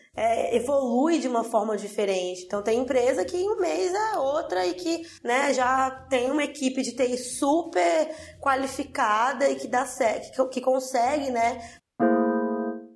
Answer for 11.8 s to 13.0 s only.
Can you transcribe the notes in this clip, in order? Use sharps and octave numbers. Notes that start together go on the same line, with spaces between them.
A3 A#3 E4 G#4 C5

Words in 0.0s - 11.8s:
é, evolui de uma forma diferente. Então tem empresa que em um mês é outra e que né, já tem uma equipe de TI super qualificada e que dá que, que consegue né,